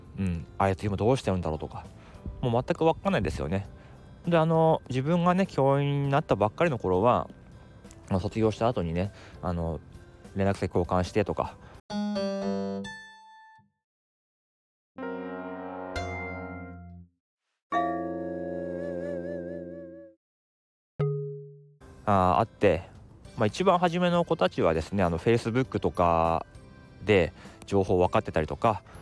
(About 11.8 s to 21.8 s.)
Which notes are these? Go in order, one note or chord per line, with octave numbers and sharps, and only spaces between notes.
G#3
G3
G2
A5
F#2 C4 A#4
F2 F5
F2 E4 G#4 C#5 E5 F5
D3 G#4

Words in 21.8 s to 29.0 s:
ああって、まあ、一番初めの子たちはですねあの Facebook とか で情報分かってたりとか